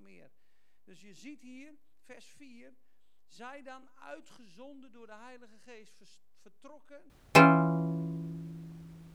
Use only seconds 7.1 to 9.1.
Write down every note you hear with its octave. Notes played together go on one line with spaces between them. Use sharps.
E3 C#4 F4 C5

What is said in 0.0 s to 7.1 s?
meer. Dus je ziet hier, vers 4. Zij dan uitgezonden door de Heilige Geest vertrokken